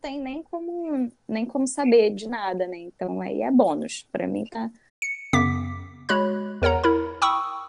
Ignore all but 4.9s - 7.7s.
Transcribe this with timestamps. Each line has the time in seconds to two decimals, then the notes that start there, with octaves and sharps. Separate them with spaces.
5.02 C#7
5.33 F#2 C#3 B3 D6 B6
6.09 G#3 F#4 C#5 B5 F#6
6.62 E2 A#4 C#5 F#5 A#5
6.84 E4 A#4 B5
7.22 G5 B5 C#6 D#6 E6